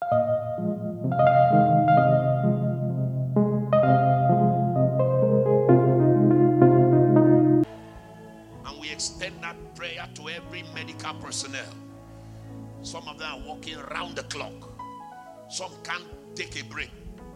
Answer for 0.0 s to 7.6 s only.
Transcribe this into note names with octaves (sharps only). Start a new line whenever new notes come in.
F5
A#2 D#5
F3 G#3
C3
F5
D#5
F5
D#3 G#3
F5
C3 D#5
F3 G#3
C3
G#3
D#5
C3 F5
F3 G#3
C3 D#5
C5
G#3 A#4
G#4
C3 F4
D#4
G#3
F4
C3 F4
D#4
G#3
D#4
F4